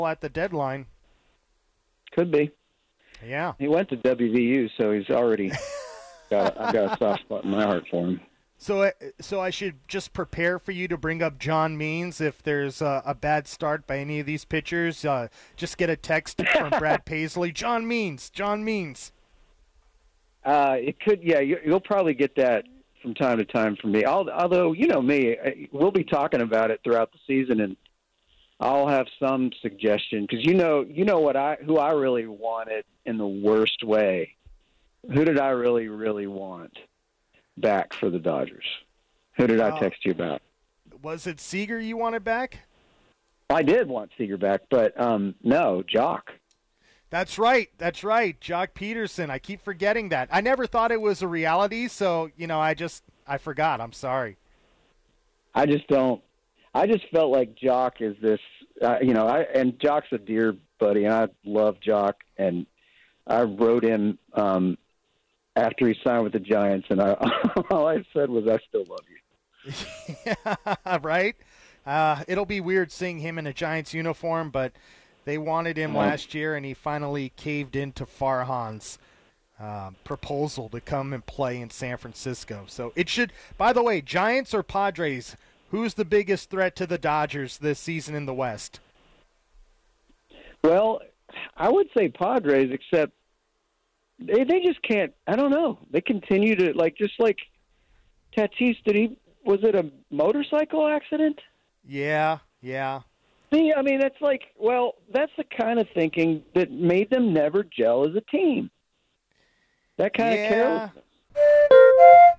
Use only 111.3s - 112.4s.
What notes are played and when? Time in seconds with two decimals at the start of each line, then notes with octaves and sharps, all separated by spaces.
111.37 D5
111.71 A#4 C5
111.98 F5